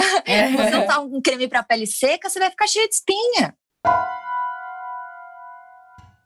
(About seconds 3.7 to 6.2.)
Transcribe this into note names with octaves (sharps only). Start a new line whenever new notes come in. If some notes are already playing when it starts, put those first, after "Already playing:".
F5 F#5 B5 C6